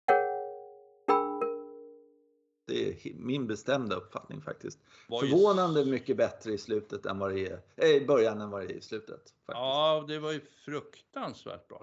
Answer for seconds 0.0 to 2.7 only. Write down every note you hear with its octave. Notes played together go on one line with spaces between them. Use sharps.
G#4 A#4 C#5 F#5 G5
D4 G#4 A#4 G5 B5 E6
A#4